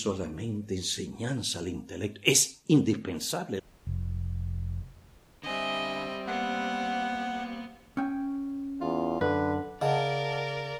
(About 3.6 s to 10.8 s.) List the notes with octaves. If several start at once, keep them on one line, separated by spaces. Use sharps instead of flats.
F1
D3 G3 C4 D#5 E5 G#5
A#3 B3 F#5
C#4 G5
E2 F4
F#2 D3 B4
C#3 A#4 D5 D#5 F#5 A5